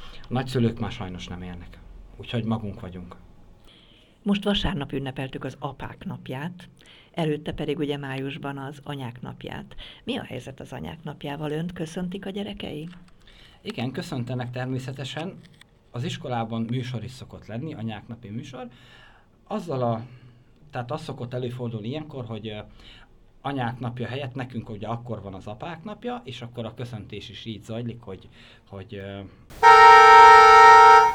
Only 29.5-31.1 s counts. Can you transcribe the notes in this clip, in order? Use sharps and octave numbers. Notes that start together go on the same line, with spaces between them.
A4 A#4 G5 A#5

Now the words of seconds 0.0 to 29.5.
Nagyszülők már sajnos nem élnek. Úgyhogy magunk vagyunk. Most vasárnap ünnepeltük az apák napját, előtte pedig ugye májusban az anyák napját. Mi a helyzet az anyák napjával? Önt köszöntik a gyerekei? Igen, köszöntenek természetesen. Az iskolában műsor is szokott lenni, anyák napi műsor. Azzal a, tehát az szokott előfordulni ilyenkor, hogy anyák napja helyett nekünk ugye akkor van az apák napja, és akkor a köszöntés is így zajlik, hogy, hogy